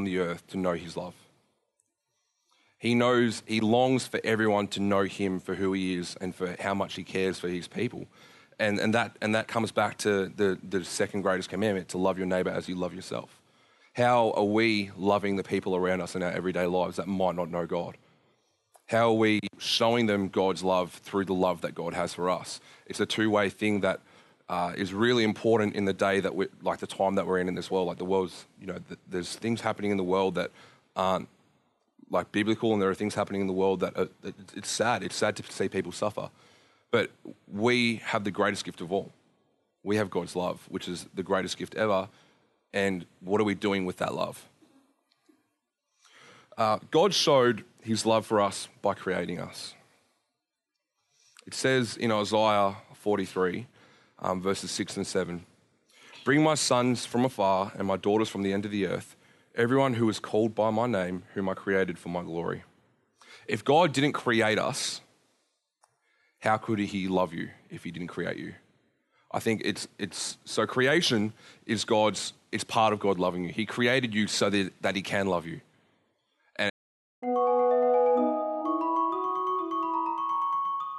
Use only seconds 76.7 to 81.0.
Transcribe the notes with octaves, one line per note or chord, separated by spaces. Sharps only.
B3 F#5
C#6
G#5
F#5
E5
F#5
G#5
G#5
D#4 D#6
E4 C#6
B5
C#6
F#4 D#6
C#6
C#6
C#6
E4 D#6
C#6
B5
A#5
A#5
C#6
C#6
C#6
C#6
C#6
D#6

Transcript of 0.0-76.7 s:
the earth to know His love. He knows, He longs for everyone to know Him for who He is and for how much He cares for His people and, and, that, and that comes back to the, the second greatest commandment to love your neighbor as you love yourself. How are we loving the people around us in our everyday lives that might not know God? How are we showing them God's love through the love that God has for us? It's a two way thing that uh, is really important in the day that we like the time that we're in in this world. Like the world's, you know, th- there's things happening in the world that aren't like biblical, and there are things happening in the world that are, it's sad. It's sad to see people suffer. But we have the greatest gift of all. We have God's love, which is the greatest gift ever. And what are we doing with that love? Uh, God showed his love for us by creating us. It says in Isaiah 43, um, verses 6 and 7 Bring my sons from afar and my daughters from the end of the earth, everyone who is called by my name, whom I created for my glory. If God didn't create us, how could he love you if he didn't create you? I think it's, it's so creation is God's, it's part of God loving you. He created you so that, that he can love you. And,